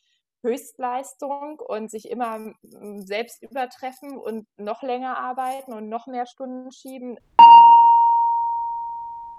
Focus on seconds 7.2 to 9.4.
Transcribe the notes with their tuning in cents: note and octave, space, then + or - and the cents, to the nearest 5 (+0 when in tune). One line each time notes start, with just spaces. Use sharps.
A#5 +0